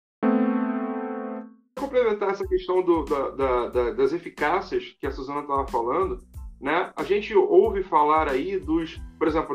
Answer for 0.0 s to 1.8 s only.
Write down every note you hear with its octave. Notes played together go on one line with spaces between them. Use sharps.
A3 B3 C4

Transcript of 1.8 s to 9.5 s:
complementar essa questão do, da, da, das eficácias que a Suzana estava falando, né? A gente ouve falar aí dos, por exemplo,